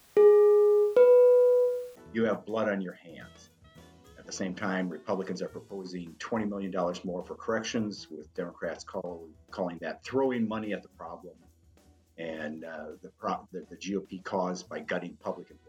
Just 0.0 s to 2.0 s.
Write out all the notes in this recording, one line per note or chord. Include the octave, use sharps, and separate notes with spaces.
G#4
B4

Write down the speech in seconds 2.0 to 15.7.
You have blood on your hands. At the same time, Republicans are proposing $20 million more for corrections, with Democrats call, calling that throwing money at the problem and uh, the, pro- the, the, GOP caused by gutting public